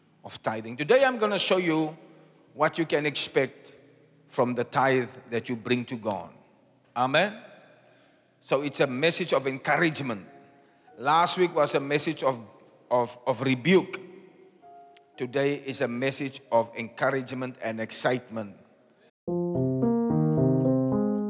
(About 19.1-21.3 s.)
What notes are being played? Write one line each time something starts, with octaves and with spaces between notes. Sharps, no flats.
F3
C3
A#3
D#3
C3
C4
G#3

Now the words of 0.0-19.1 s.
of tithing. Today I'm going to show you what you can expect from the tithe that you bring to God. Amen. So it's a message of encouragement. Last week was a message of, of, of rebuke. Today is a message of encouragement and excitement.